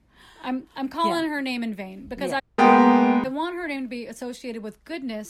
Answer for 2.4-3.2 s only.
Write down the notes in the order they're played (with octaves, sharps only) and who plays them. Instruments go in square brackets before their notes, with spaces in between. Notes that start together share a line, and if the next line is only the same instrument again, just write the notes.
[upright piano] G#3 A#3 B3 G5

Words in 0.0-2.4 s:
I'm I'm calling Yeah. her name in vain because Yeah.